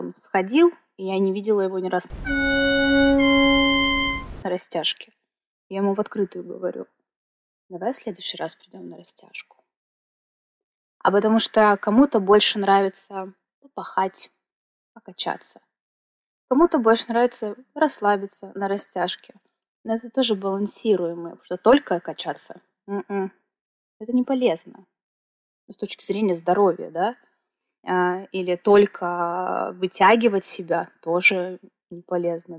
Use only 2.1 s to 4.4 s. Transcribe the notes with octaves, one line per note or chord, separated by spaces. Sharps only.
C#4 F#5
C6